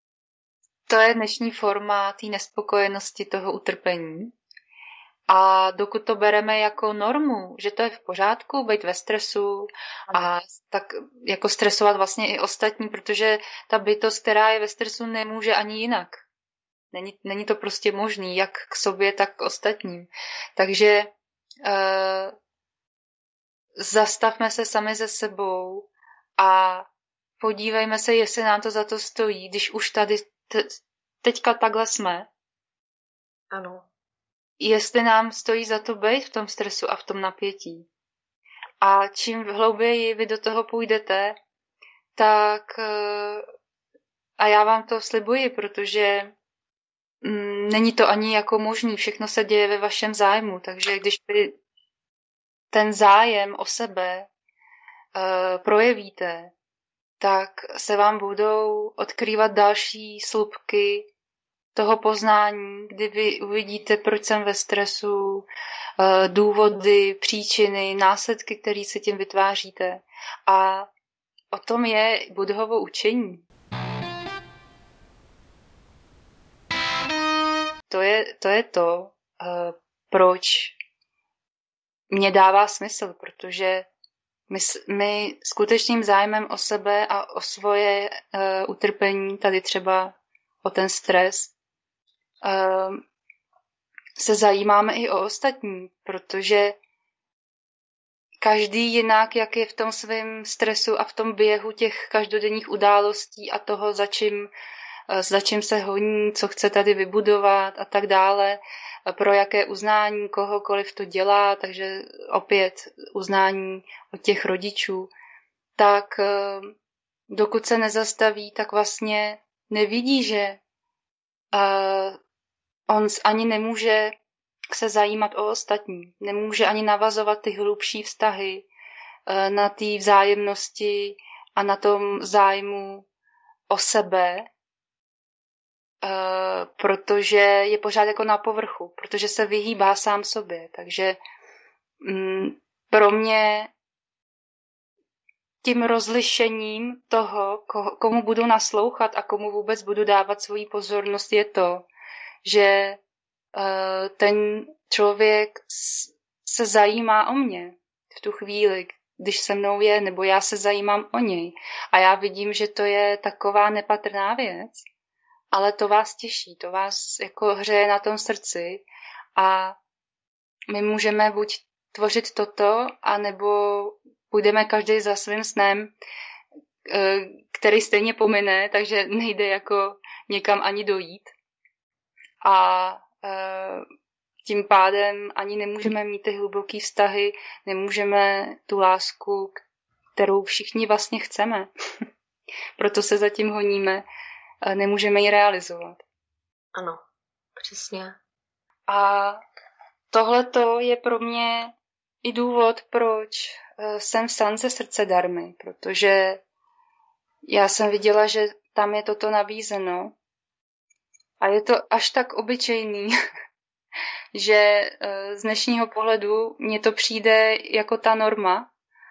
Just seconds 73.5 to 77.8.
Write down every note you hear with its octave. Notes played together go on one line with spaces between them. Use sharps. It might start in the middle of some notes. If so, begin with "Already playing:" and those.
B1
F4
G4
C4 E4
D#4 D#5